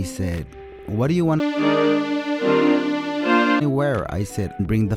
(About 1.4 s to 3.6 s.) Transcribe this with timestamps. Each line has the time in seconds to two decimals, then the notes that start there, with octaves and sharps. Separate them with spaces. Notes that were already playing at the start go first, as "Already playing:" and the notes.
Already playing: D4
1.57 D#3 G#3 D#4 A#4 D5
2.39 D#3 G3 C4 F4 A#4
3.21 A#3 D4 F4 C5